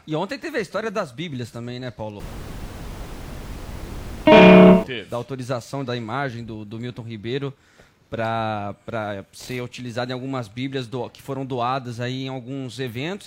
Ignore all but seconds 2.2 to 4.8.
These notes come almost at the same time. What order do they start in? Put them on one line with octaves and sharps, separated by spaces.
D#4 A3 F#3